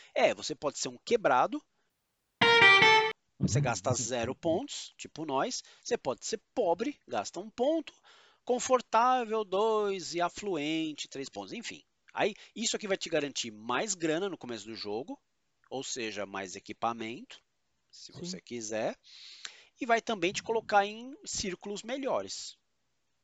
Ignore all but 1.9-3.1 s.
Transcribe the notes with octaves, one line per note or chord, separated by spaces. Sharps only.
A#4
G4
A4